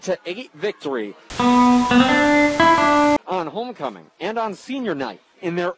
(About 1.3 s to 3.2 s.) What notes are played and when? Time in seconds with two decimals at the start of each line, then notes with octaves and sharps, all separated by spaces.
1.40 B3
1.91 B3
2.00 C4
2.09 D4
2.60 E4
2.78 D4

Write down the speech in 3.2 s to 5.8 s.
on homecoming and on senior night in their